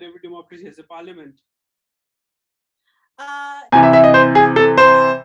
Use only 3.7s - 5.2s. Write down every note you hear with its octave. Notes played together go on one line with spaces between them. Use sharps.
C3 E3 G#5
E5
E5
D#5
C5
G#4
A4
C5